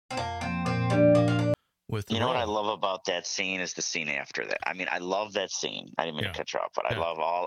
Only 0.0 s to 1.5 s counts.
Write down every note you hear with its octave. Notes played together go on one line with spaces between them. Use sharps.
C4
F2 A#3
F3 A#3 C4
A#2 C4
F3 G3 A#3 D4
A#2 A#3
F4
D4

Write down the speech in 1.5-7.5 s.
with You know what I love about that scene is the scene after that. I mean, I love that scene. I didn't mean Yeah. to cut you off, but I love all.